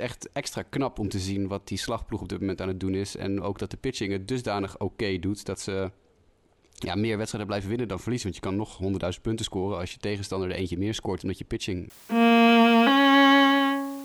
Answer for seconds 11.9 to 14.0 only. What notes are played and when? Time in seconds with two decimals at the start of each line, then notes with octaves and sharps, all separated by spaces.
12.12 A#3
12.87 C#4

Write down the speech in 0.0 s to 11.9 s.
echt extra knap om te zien wat die slagploeg op dit moment aan het doen is. En ook dat de pitching het dusdanig oké okay doet dat ze ja, meer wedstrijden blijven winnen dan verliezen. Want je kan nog 100.000 punten scoren. Als je tegenstander er eentje meer scoort omdat je pitching